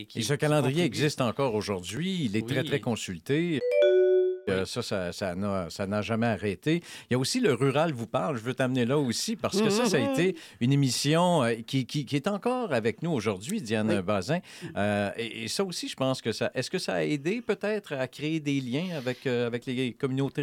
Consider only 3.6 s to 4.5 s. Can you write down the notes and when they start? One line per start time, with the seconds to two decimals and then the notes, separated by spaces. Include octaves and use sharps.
3.61 B4
3.71 D5
3.82 F#4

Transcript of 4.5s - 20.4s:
Euh, Oui. ça, ça, ça n'a, ça n'a jamais arrêté. Il y a aussi le Rural vous parle. Je veux t'amener là aussi parce que ça, ça a été une émission euh, qui, qui, qui est encore avec nous aujourd'hui, Diane Oui. Bazin. Euh, et, et ça aussi, je pense que ça... Est-ce que ça a aidé peut-être à créer des liens avec, euh, avec les communautés